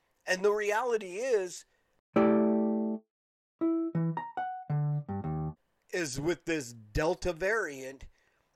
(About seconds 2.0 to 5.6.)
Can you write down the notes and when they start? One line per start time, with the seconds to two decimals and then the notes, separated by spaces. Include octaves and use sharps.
2.16 A3 E4 G4 D5
3.61 E4
3.95 E3
4.17 A#5
4.37 F#5
4.70 D3
5.09 G2
5.24 D#2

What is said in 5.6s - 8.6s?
is with this Delta variant,